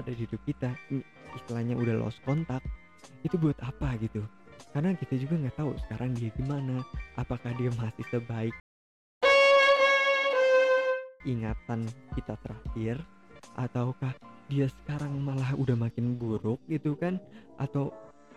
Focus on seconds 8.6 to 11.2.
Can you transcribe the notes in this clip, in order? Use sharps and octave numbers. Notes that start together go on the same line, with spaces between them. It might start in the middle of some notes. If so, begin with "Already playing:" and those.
C#5
C#5
C5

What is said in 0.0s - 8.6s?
ada di hidup kita istilahnya udah lost kontak itu buat apa gitu karena kita juga nggak tahu sekarang dia gimana. Apakah dia masih sebaik